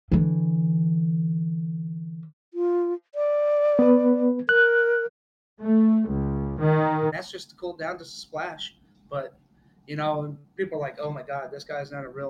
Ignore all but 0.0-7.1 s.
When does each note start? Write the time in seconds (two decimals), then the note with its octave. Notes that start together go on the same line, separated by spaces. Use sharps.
0.12 D3 E3
2.54 F4
3.15 D5
3.79 B3 B4
4.49 A#4 F#6
5.61 A3
6.09 C#2
6.60 D#3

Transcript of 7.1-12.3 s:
that's just to cool down, just a splash. But you know, people are like, "Oh my God, this guy's not a real